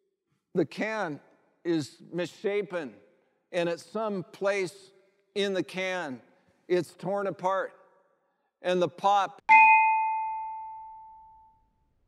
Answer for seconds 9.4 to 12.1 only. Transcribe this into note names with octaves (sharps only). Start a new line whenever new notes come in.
A5 C7 D#7